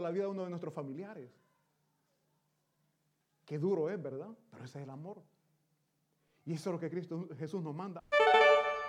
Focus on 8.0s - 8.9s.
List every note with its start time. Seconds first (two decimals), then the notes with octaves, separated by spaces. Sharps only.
8.13 D5
8.20 A4
8.27 F#5
8.34 A4
8.41 D5